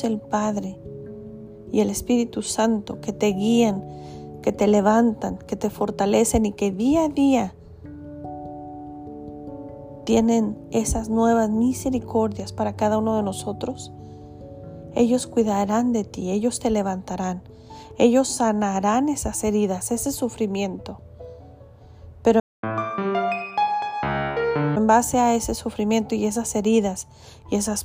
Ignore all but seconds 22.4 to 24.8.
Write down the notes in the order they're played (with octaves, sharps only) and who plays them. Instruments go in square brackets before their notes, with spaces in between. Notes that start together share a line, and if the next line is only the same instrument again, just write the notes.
[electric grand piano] A2
D6
G3
F5
D#7
G#5
G#5
C#2
A#4
D3